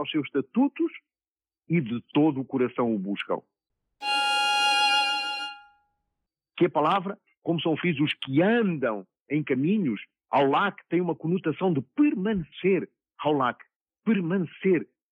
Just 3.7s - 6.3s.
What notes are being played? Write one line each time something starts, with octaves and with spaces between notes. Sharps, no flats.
G#5 F6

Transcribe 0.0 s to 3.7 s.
aos seus estatutos e de todo o coração o buscam.